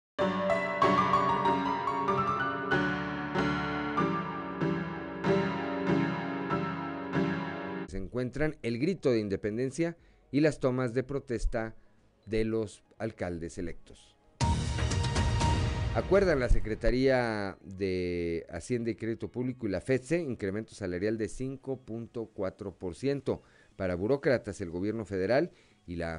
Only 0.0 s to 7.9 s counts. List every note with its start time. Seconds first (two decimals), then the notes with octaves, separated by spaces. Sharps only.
0.19 G1 G2 F#3 D5
0.50 E5
0.82 G1 G2 F#3 C#6
0.98 D6
1.13 C#6
1.29 A#5
1.45 F#2 C#3 G3 A#5
1.65 B5
1.87 C#6
2.08 F#2 C#3 G3 D6
2.18 E6
2.27 D6
2.40 F#6
2.71 D2 D3 F#3 F#6
3.35 D2 D3 F#3
3.97 F#2 E3 G3 D6
4.61 F#2 E3 G3
5.24 F#2 C#3 E3 G3
5.87 F#2 C#3 E3 G3
6.50 F#2 C#3 E3 G3 E6
7.13 F#2 C#3 E3 G3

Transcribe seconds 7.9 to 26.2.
se encuentran el grito de independencia y las tomas de protesta de los alcaldes electos. Acuerdan la Secretaría de Hacienda y Crédito Público y la FEDSE incremento salarial de 5.4%. Para burócratas, el gobierno federal y la